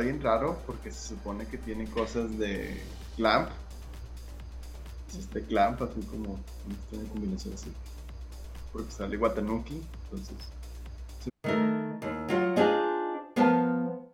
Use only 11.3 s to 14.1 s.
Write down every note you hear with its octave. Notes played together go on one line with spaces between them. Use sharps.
D#3 A3 A#4
D#2
F#3 F4 F#5
D4 D#4 F4 G#4 C5 D#5
F3 B3 A#4 F5 G5 A5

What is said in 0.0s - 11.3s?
bien raro porque se supone que tiene cosas de Clamp. Es este Clamp, así como una combinación así. Porque sale Watanuki, entonces. Se